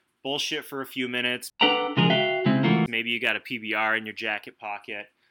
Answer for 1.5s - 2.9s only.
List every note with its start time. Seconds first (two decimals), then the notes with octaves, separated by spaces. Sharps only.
1.61 D4 A4 B4 F#5 G5 A#5
1.97 C#3 F3 G#3 G#4 A#4
2.10 F#4 E5 F5 G5
2.46 C#3 G#3 C4 E4
2.63 E3 A3 F4 F#4 A#4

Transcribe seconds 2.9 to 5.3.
Maybe you got a PBR in your jacket pocket